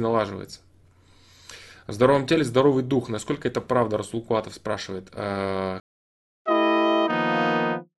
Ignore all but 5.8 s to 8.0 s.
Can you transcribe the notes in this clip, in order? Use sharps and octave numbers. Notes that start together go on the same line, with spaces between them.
A3 E4 G4 D#5
D#3 F3 A#3 B3 D#4